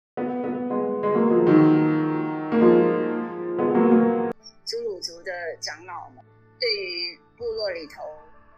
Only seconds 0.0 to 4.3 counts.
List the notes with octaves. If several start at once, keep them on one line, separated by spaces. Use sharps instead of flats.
B3
B3
G#3 B3
G#3
F#3 A#3
F3 G#3
D#3 F#3
A#3
F3 G#3
G#3 B3
F#3 A#3
F#3 A#3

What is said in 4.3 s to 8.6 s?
祖鲁族的长老们对于部落里头